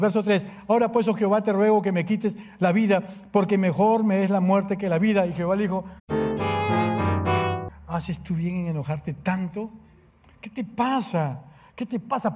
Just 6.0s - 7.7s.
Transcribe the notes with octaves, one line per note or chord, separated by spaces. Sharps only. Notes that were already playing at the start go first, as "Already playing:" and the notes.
D2 C3 D#3 A4
G2 E3 G3 G#4
A2 F3 G#3
F#2 D#3 G3
G2 E3 G3 F#4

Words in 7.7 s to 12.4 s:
¿haces tú bien en enojarte tanto? ¿Qué te pasa? ¿Qué te pasa?